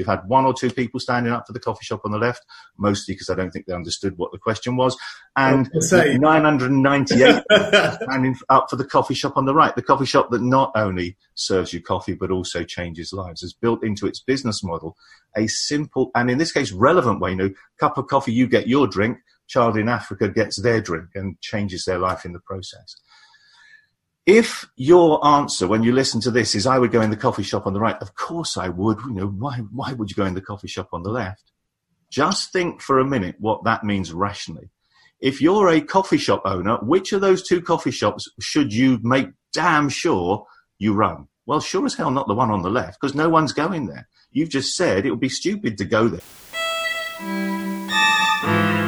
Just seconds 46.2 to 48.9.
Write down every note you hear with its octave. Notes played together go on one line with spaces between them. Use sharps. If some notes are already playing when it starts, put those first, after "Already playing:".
E5
G3 E4
A5 D6 D#6 A6 A#6
G#2 E3 F3